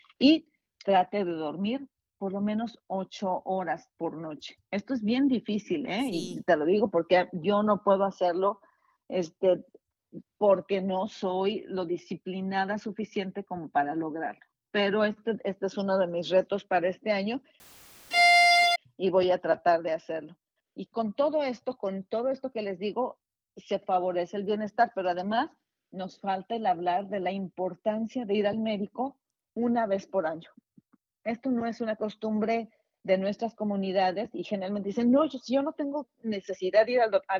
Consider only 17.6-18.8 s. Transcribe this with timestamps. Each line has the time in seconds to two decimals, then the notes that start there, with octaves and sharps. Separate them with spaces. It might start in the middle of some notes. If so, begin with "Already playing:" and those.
18.12 F5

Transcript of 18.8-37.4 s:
y voy a tratar de hacerlo. Y con todo esto, con todo esto que les digo, se favorece el bienestar, pero además nos falta el hablar de la importancia de ir al médico una vez por año. Esto no es una costumbre de nuestras comunidades y generalmente dicen, no, yo, yo no tengo necesidad de ir a